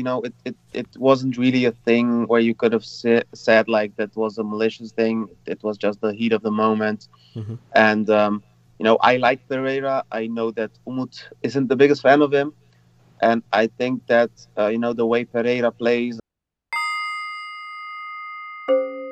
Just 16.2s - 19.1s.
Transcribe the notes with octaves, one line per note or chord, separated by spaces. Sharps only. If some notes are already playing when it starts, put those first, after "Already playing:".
A#5 D#6 C7
C#4 G#4 C5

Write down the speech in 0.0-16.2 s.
know, it, it, it wasn't really a thing where you could have sa- said like that was a malicious thing. It was just the heat of the moment. Mm-hmm. And um, you know, I like Pereira. I know that Umut isn't the biggest fan of him, and I think that uh, you know the way Pereira plays